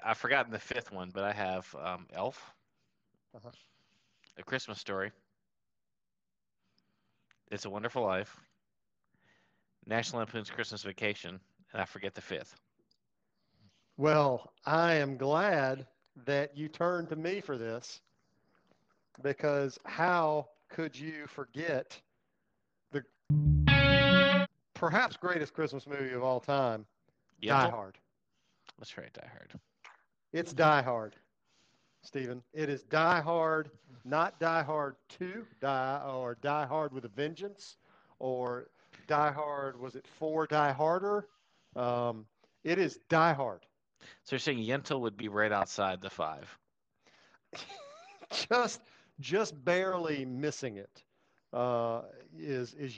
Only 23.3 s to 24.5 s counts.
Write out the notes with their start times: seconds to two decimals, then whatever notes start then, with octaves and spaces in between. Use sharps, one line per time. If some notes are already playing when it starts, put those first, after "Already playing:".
Already playing: D3
23.46 D2
23.68 B2 C#4
23.90 F#3
24.12 F#3